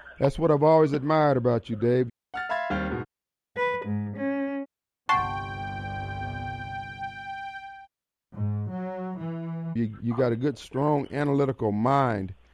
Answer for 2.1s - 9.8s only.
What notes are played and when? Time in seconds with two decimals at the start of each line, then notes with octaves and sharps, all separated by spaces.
2.34 F#5 F6 A6
2.49 E5 F5 B5 C6 G#6 A6
2.70 D#2 G3 C4 F6 G6
2.90 G#2 B2
3.57 B4
3.86 G#2
4.17 C#4
5.09 G1 C2 C3 F#5 G5 A5 C6 C#6
8.35 G#2
8.71 F#3
9.18 E3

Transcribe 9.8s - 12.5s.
You you got a good, strong, analytical mind,